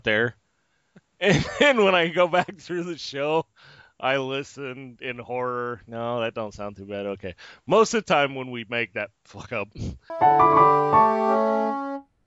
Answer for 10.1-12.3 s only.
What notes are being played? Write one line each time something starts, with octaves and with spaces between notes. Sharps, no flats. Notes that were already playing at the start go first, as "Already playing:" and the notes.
Already playing: E4
D3 F#5 A5
B5 D6
C#6
G4 B5 D6
A3 A5 C#6
C#4